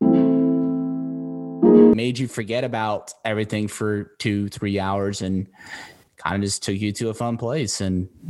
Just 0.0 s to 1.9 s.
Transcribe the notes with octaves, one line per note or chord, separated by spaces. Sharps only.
E3 A3 C4 E4
F3 A#3 D#4 G#4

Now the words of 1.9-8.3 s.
made you forget about everything for two, three hours and kind of just took you to a fun place. And